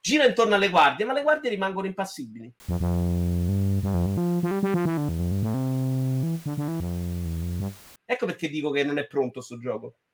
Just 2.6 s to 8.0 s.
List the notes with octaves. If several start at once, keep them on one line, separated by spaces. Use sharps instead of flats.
F2
F2
G2
G2
F2
G2
F3
F3
G3
G3
F3
E3
D3
E2
F2
G2
A2
C3
E3
D3
D3
E3
F2
E2
F2
G2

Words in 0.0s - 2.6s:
gira intorno alle guardie, ma le guardie rimangono impassibili.